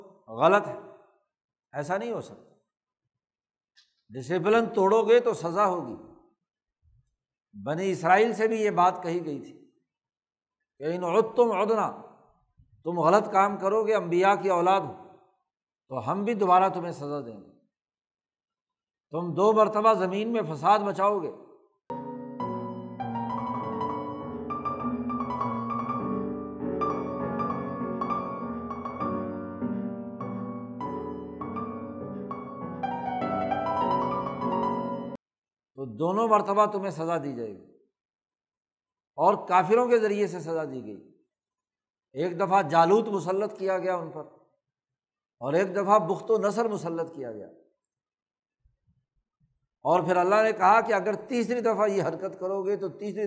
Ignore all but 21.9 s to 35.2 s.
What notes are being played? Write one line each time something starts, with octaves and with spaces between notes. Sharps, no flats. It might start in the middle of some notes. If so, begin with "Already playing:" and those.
Already playing: C#3 E3 B3 A#5
A#2 F#3 B3 B5
A#2 A#3 G5
A#5
B5
C#6
B5
C#6
G2 D3 A#3 B5
A#5
B5
C#6
E2 D3 A#3
D6
D6
E2 B2 A#3 D6
D6
C#6
B5
A#2 A#3 C#6
D6
C#6
D6
E2 D3 G3
E2 D3 F#3
D6
C#6
F#2 C#3 E3 A#3
D6
C#6
C#3 F#3 A#3
C#6
D6
E2 B2 A#3
C#6
C#6
G2 F#3 A#3 D6
B2 G3 A#3
A#2 G3 B3 C#6
E2 D3 F#3 B5
G2 D3 A#3 C#6
D6
C#3 G3 B3
C#6
F#2 E3 B3
G5
A#5
F#5
G2 E3 G3 B3 E5
F#5
E5
G5
B5
B5
C#3 F#3 B3 A#5
B5
C#6
D6
C#6
C#3 F#3 A#3 B5
A#5
B5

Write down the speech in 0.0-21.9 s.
غلط ہے۔ ایسا نہیں ہو سکتا۔ ڈسپلن توڑو گے تو سزا ہوگی۔ بنی اسرائیل سے بھی یہ بات کہی گئی تھی کہ ان عد تم ادنا تم غلط کام کرو گے امبیا کی اولاد ہو، تو ہم بھی دوبارہ تمہیں سزا دیں گے۔ تم دو مرتبہ زمین میں فساد مچاؤ گے،